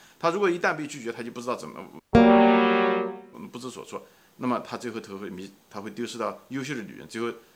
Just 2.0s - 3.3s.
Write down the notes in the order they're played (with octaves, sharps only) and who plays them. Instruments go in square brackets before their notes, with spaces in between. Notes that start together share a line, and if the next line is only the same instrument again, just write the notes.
[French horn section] F#3 G3 [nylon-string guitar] A#3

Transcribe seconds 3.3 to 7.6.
不知所措，那么他最后他会迷，他会丢失到优秀的女人，最后